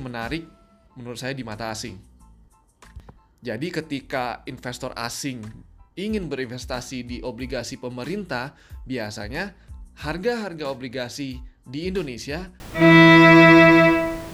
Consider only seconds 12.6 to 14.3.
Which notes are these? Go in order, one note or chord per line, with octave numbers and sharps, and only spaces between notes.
E3 E4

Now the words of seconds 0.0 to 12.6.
menarik menurut saya di mata asing. Jadi ketika investor asing ingin berinvestasi di obligasi pemerintah, biasanya harga-harga obligasi di Indonesia